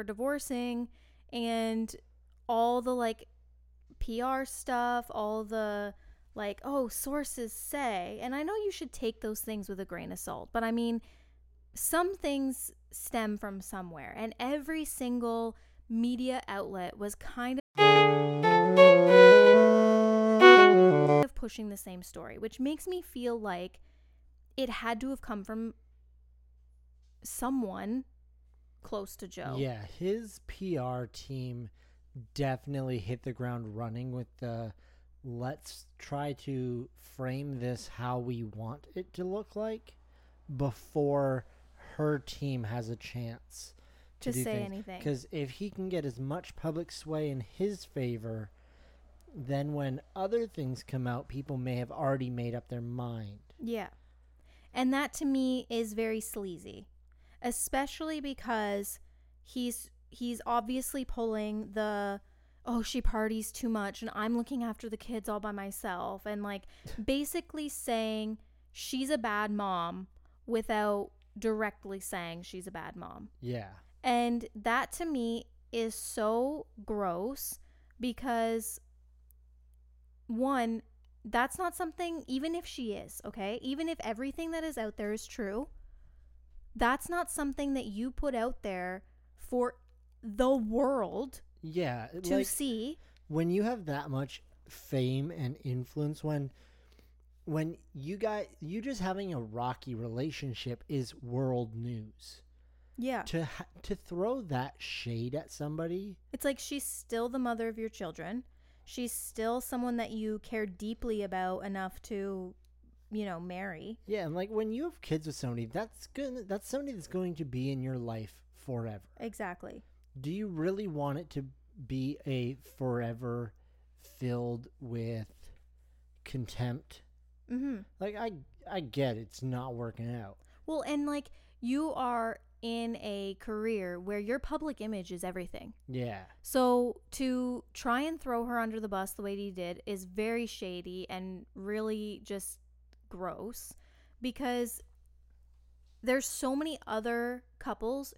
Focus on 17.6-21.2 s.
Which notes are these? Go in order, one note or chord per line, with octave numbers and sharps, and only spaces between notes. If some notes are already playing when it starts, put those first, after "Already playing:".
D3 G#4
F3 A4
F#3
C#5
F3
F#3 B4
G#3
A3
B3 F#4
G#3
F#3
D3
D3